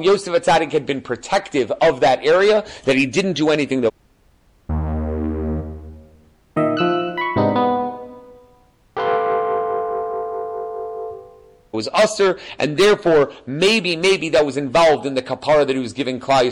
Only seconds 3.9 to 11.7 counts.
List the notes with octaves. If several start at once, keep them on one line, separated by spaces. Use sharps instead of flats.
D#2
A#2 D#3 D#5 E5
F3 E6 F#6
B5 C#6
G#2 C3 B3 C4 D4 D#4
B3
G4 A4 B4 F5 C6